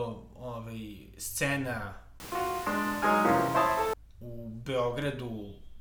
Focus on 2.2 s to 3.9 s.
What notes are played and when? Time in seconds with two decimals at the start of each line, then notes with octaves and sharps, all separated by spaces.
2.32 F4 F#4
2.66 G#3 D4 C6
3.02 F#3 G#3 D#4 G#4 G#5 F6
3.25 F2 C3 E3 F3 A#3 C#4
3.54 E4 C5 C#5 E5 A5 D#6
3.77 A4 A5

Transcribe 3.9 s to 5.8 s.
u Beogradu